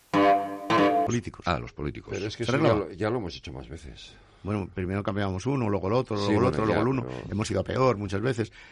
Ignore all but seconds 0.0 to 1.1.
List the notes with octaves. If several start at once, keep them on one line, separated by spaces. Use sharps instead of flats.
G2
A2
G2